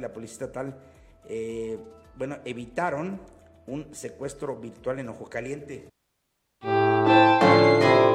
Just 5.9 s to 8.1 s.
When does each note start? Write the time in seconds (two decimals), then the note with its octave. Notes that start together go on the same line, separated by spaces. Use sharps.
6.64 A2 G4
7.06 E4 C5 G5 A5
7.41 A2 D3 F3 A3 C#4 F4 C7
7.81 C3 E4 D5 D#5